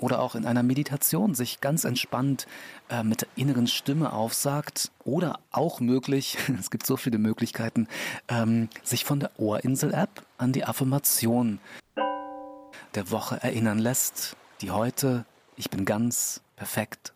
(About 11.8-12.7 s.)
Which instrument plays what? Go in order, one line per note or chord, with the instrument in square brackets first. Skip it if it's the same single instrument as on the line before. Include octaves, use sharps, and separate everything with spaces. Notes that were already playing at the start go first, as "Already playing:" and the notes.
[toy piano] D4 C5 C#5 G5 B5